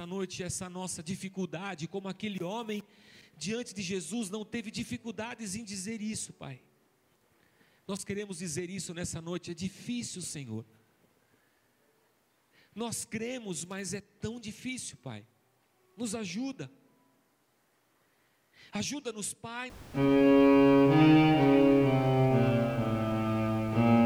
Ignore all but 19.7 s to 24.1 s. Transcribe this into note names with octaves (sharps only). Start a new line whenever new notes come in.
C#3
D#3
C#3
C3
A#2
A2
A#2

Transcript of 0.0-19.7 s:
noite essa nossa dificuldade, como aquele homem diante de Jesus não teve dificuldades em dizer isso, Pai. Nós queremos dizer isso nessa noite, é difícil, Senhor. Nós cremos, mas é tão difícil, Pai. Nos ajuda. Ajuda-nos, Pai,